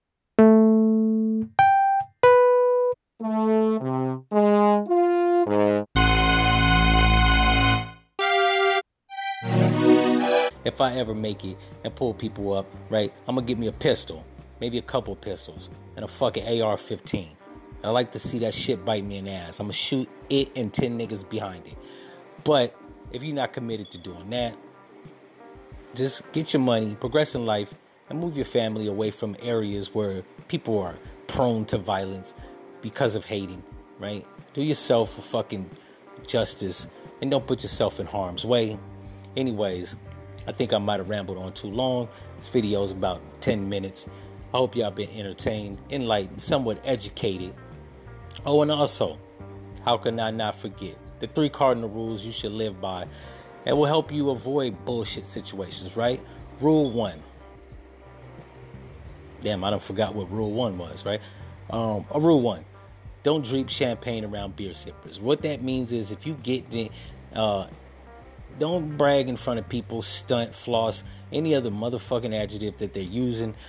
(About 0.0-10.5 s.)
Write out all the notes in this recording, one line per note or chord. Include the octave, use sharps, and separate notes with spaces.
A3
G5
B4
A3
C3
G#3
F4
G#2
A1 F#5 C6 F#6 D#7
G4 F5
G5 B6
A#2 D#3 F#3
B3 D#4 F#4
B4 D5 E5 G5 G#5